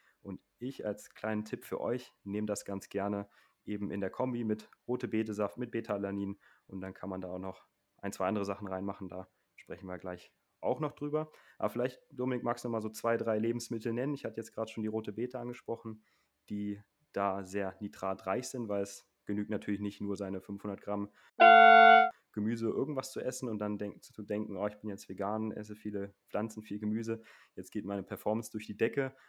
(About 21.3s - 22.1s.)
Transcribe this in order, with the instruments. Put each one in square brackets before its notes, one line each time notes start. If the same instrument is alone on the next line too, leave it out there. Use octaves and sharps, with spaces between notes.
[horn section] A3 F5 F#5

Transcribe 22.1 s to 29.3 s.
Gemüse irgendwas zu essen und dann denk, zu denken, oh, ich bin jetzt vegan, esse viele Pflanzen, viel Gemüse, jetzt geht meine Performance durch die Decke.